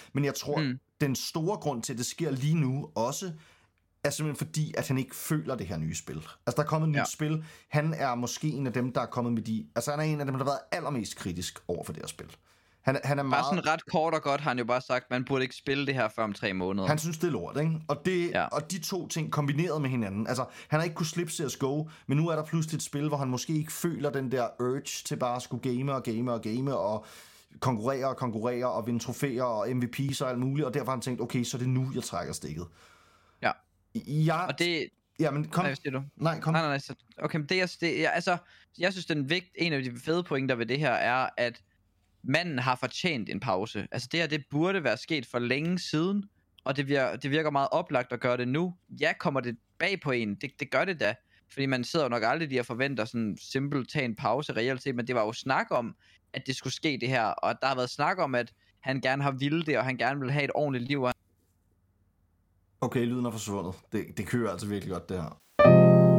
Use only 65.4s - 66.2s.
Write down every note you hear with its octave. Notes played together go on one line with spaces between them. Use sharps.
D5
C3 F3 G#3 D#5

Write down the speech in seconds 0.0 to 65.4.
Men jeg tror, mm. den store grund til, at det sker lige nu også, er simpelthen fordi, at han ikke føler det her nye spil. Altså, der er kommet et nyt Ja. ja. spil. Han er måske en af dem, der er kommet med de... Altså, han er en af dem, der har været allermest kritisk over for det her spil. Han, han er Bare meget... sådan ret kort og godt har han jo bare sagt, man burde ikke spille det her før om tre måneder. Han synes, det er lort, ikke? Og, det, Ja. og de to ting kombineret med hinanden. Altså, han har ikke kunnet slippe CSGO, men nu er der pludselig et spil, hvor han måske ikke føler den der urge til bare at skulle game og game og game og konkurrere og konkurrere og vinde trofæer og MVP's og alt muligt, og derfor har han tænkt, okay, så er det nu, jeg trækker stikket. Ja. Jeg... Og det... Ja, men kom... Nej, hvad siger du? Nej, kom. Nej, nej, nej. Så, okay, men det er... Det, jeg, altså, jeg synes, den vigt, en af de fede pointer ved det her er, at manden har fortjent en pause. Altså, det her, det burde være sket for længe siden, og det virker, det virker meget oplagt at gøre det nu. Ja, kommer det bag på en? Det, det gør det da. Fordi man sidder jo nok aldrig lige og forventer sådan simpelt tage en pause reelt set, men det var jo snak om, at det skulle ske det her, og der har været snak om, at han gerne har ville det, og han gerne vil have et ordentligt liv, Okay, lyden er forsvundet. Det, det kører altså virkelig godt, det her.